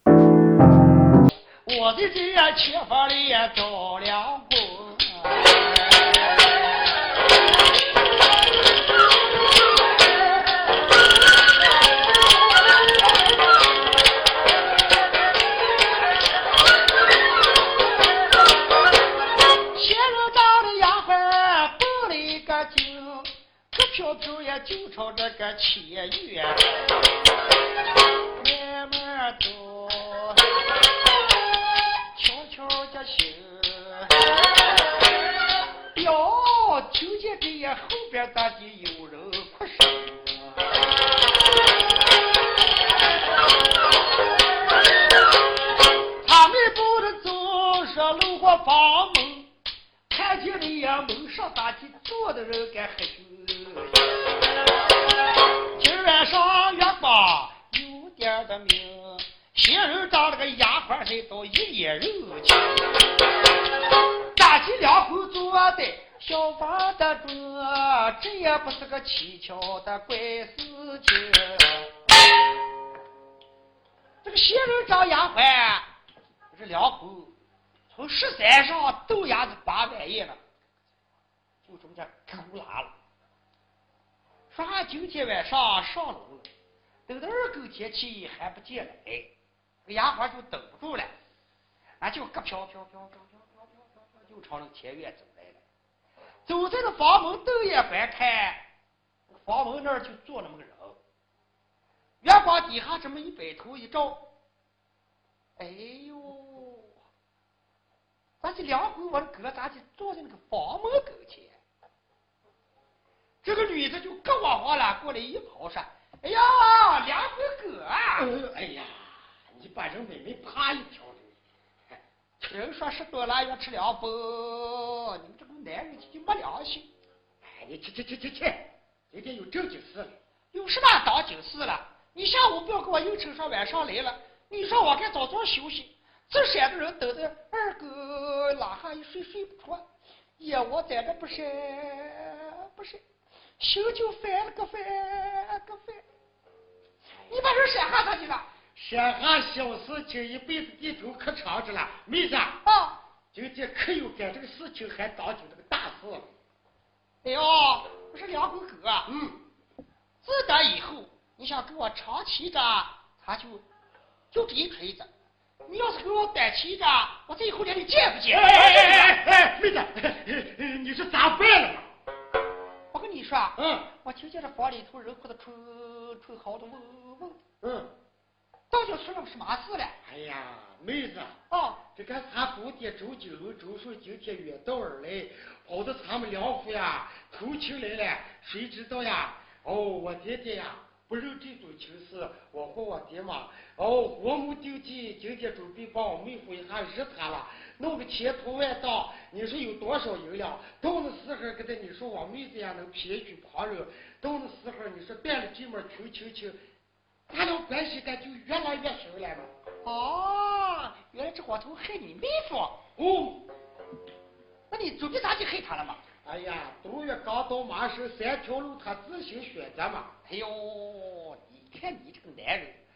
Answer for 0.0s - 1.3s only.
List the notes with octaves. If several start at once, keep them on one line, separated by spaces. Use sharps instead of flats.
E3 A3 D4 F#4
F2 C3 D#3
C#3 F#3 B3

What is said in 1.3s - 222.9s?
我的这前房里找两工。就朝这个前院慢慢走，悄悄的行。哟，听见这呀后边咋的有人哭声？他们不能走上路过房门，看见那呀门上打的坐的人该喝酒。今晚上月光有点的明，新人掌那个丫鬟还都一脸肉情。大吉两口坐的小房的中，这也不是个蹊跷的怪事情。这个仙人掌丫鬟，这两口从十三上豆芽子八万叶了，就中间勾拉了。说俺今天晚上上楼了，等到二更天气还不见来，这丫鬟就等不住了，俺就咯飘飘飘飘飘飘飘就朝那前院走来了。走在那房门灯也白看，房门那儿就坐那么个人，月光底下这么一摆头一照，哎呦，咱这两回我哥咋就坐在那个房门跟前？这个女的就更往往了，过来一跑说：“哎呀，梁哥哥啊！哎呀，你把人妹妹怕一跳的。听说十多腊月吃凉风，你们这个男人就没良心。哎，你去去去去去，今天有正经事了。有什么当经事了？你下午不要跟我应酬说晚上来了，你说我该早早休息。这山的人等着二哥拉哈一睡睡不着，夜我在这不睡不睡。心就烦了个烦个烦，你把人山下他去了？山下小事情一辈子地头可长着了，妹子啊，今天可有干这个事情还当起这个大事了。哎呦，不是两口哥，嗯，自打以后，你想跟我长期的，他就就这一锤子；你要是给我短期的，我这以后连你见不见？哎哎哎哎，妹子，你是咋办了嘛？我跟你说，嗯，我听见这房里头人哭的出出好多嗡嗡，嗯，到底出了什么事了？哎呀，妹子，哦，这个咱姑爹周金龙、周顺今天远道而来，跑到咱们梁府呀投亲来了，谁知道呀？哦，我爹爹呀。不认这种情事，我和我爹妈哦，和睦定计，今天准备帮我妹夫一下日他了，弄个千头万当，你说有多少银两？到那时候，给他你说我妹子也能偏居旁人，到那时候你说变了这门穷亲戚，咱俩关系感就越来越深了嘛。哦，原来这伙头害你妹夫。哦，那你准备咋就害他了嘛？哎呀，杜月刚到马市三条路，他自行选择嘛。哎呦，你看你这个男人，